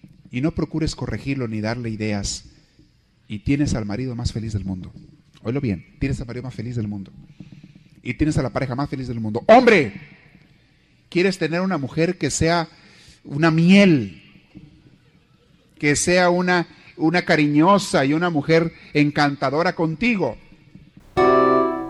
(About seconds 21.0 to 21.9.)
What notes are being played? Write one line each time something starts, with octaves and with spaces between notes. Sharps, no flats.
C3 E4 F#4 D5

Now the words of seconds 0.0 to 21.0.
Y no procures corregirlo ni darle ideas. Y tienes al marido más feliz del mundo. Oílo bien, tienes al marido más feliz del mundo. Y tienes a la pareja más feliz del mundo. ¡Hombre! Quieres tener una mujer que sea una miel, que sea una, una cariñosa y una mujer encantadora contigo,